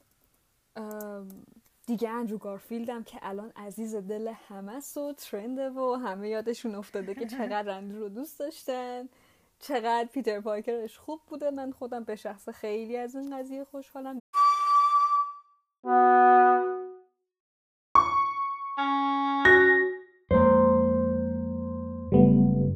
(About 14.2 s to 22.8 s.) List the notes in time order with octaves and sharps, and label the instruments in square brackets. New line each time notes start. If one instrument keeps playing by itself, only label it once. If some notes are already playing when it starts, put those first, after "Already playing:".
[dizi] D6
[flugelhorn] B3 [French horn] F#4
[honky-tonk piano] C#6
[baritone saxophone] C#4
[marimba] F#4 [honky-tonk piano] A#6
[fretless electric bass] F2 G#3 [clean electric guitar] A#3 C5
[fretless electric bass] F#1 [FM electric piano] G3 A3 B3